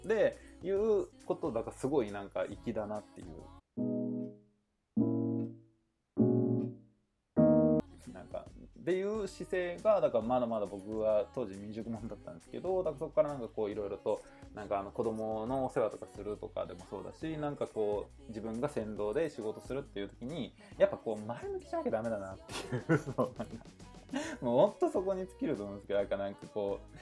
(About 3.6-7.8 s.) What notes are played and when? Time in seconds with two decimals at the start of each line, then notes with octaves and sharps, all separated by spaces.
3.77 B2 G#3 D#4 G#4
4.97 A#2 A#3 C#4 E4
6.17 B1 A#2 G#3 C#4 F#4
7.36 E2 D#3 A#3 D#4 A#4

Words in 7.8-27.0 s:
なんか、っていう姿勢が、だからまだまだ僕は当時未熟者だったんですけど、だからそこからなんかこういろいろと、なんかあの子供のお世話とかするとかでもそうだし、なんかこう自分が先導で仕事するっていう時に、やっぱこう前向きじゃなきゃダメだなっていう、そうなんか、もうほんとそこに尽きると思うんですけど、なんかなんかこ